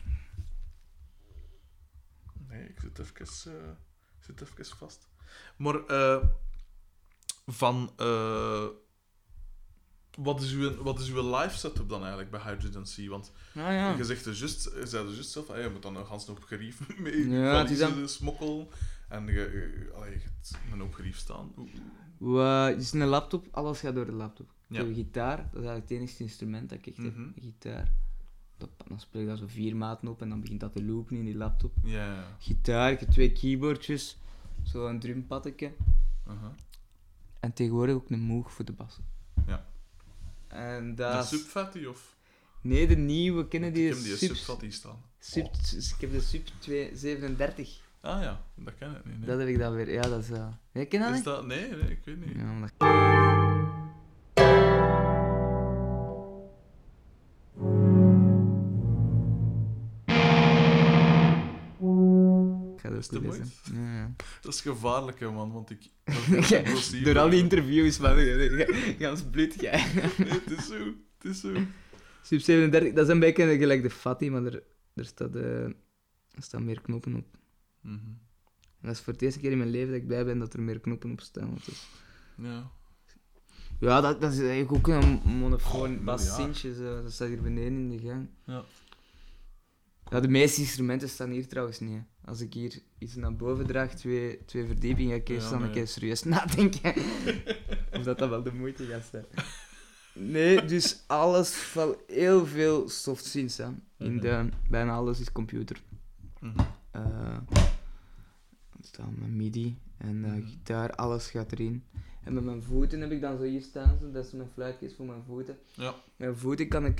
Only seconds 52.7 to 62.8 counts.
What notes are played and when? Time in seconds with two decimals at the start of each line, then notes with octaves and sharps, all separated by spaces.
52.81 G2 D#3 G4 A4 G#5 A5 C6 D6
54.37 B1 E3 G3 E4 G4 C5
57.58 G#2 C#3 F#3
58.73 A1 A#2
60.09 E2 A#3
61.81 F#3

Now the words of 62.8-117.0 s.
gaat ook Is goed de lezen. Ja, ja. Dat is gevaarlijk, hè, man, want ik... Door al die interviews. Gans bloed, jij. Nee, het is zo, het is zo. Sub 37, dat is een beetje gelijk de Fatty, maar er, er, staat, eh, er staan meer knoppen op. Mhm. En dat is voor het eerste keer in mijn leven dat ik blij ben dat er meer knoppen op staan. Want is- Ja. Ja, dat, dat is eigenlijk ook een monofoon Oh, bas ja. Sintje, zo. dat staat hier beneden in de gang. Ja. Ja, de meeste instrumenten staan hier trouwens niet. hè. Als ik hier iets naar boven draag, twee, twee verdiepingen, ga ik eerst Ja, dan een keer serieus nadenken. of dat dat wel de moeite gaat zijn. Nee, dus alles valt heel veel soft synths, hè. In Mhm. de, bijna alles is computer. Mhm. Staat mijn midi en Mhm. gitaar, alles gaat erin. En met mijn voeten heb ik dan zo hier staan, zo, dat is mijn fluitjes voor mijn voeten. Ja, Mijn voeten kan ik